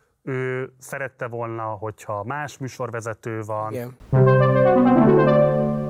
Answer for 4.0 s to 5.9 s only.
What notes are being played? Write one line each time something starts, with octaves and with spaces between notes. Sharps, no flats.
C3 G3
C5
D5
C5
F#4
B3
C4
D3 A3 E4
F#4
C5
D5